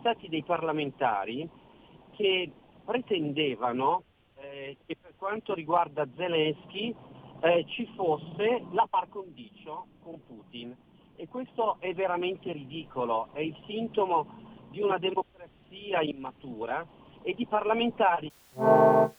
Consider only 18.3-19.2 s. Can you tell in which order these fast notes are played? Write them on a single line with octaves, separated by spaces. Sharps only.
C3 A3 D#3